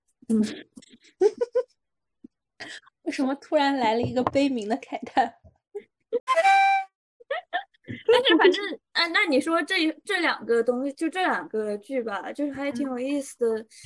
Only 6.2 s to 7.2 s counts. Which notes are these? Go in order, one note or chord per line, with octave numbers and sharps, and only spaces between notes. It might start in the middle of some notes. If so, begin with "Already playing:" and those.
C6
E5
G5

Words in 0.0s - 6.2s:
嗯，为什么突然来了一个悲鸣的慨叹？